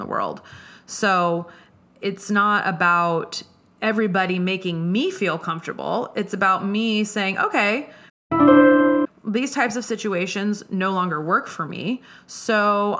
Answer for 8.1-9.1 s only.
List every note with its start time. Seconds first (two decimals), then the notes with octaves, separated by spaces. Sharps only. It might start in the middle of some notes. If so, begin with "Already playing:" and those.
8.31 E4
8.39 D4
8.48 C5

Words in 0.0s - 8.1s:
the world. So it's not about everybody making me feel comfortable. It's about me saying, okay,